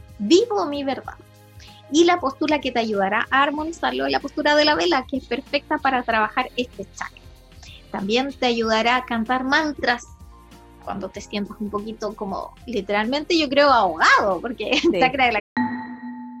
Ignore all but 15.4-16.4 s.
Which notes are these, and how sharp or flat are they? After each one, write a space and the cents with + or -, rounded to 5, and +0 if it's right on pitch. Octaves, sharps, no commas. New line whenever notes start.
B3 -15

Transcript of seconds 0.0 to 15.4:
vivo mi verdad. Y la postura que te ayudará a armonizarlo es la postura de la vela, que es perfecta para trabajar este chakra. También te ayudará a cantar mantras cuando te sientas un poquito como literalmente yo creo ahogado, porque el chakra de la